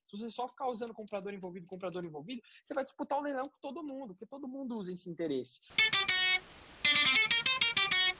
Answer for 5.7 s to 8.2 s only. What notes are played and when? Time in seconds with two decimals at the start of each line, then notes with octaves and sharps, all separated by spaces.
5.79 A4
5.94 G4
6.09 F#4
6.85 D4
6.96 D4
7.06 C4
7.16 A4
7.31 A#4
7.47 C5
7.62 A#4
7.77 G4
7.92 F#4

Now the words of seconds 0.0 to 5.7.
Se você só ficar usando comprador envolvido, comprador envolvido, você vai disputar o leilão com todo mundo, porque todo mundo usa esse interesse.